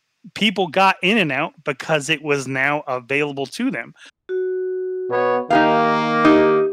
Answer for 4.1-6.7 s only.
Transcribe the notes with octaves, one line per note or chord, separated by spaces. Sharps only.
F#4
B2 B3 C#5
D#3 A#3 D#4 G4 F5 A#5
D#4 G4